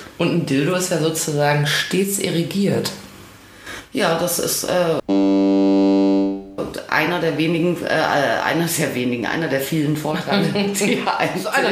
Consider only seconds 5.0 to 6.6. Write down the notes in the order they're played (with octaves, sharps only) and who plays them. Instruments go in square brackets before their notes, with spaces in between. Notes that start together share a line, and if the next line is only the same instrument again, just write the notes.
[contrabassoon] G2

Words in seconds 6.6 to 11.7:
einer der wenigen, äh, einer der wenigen, einer der vielen Vorteile, die Das ist einer